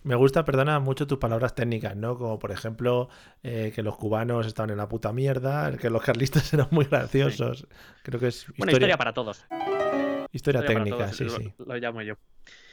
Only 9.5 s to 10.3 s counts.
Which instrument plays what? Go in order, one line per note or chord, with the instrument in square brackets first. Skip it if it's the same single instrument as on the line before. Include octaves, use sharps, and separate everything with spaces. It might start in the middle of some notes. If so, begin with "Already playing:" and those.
Already playing: [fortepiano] E4 [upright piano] F#5
[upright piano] G5
[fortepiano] G4
[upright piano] E5
D#5
[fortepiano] C#4
[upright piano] D5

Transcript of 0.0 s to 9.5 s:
Me gusta, perdona, mucho tus palabras técnicas, ¿no? Como por ejemplo eh, que los cubanos estaban en la puta mierda, que los carlistas eran muy graciosos. Creo que es historia, historia para todos.